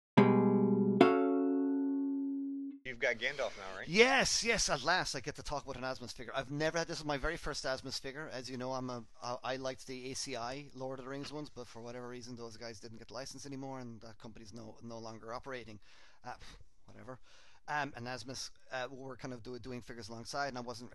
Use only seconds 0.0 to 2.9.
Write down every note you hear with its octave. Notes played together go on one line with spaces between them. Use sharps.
B2 G3 G#3
C#4 F#4 A4 F5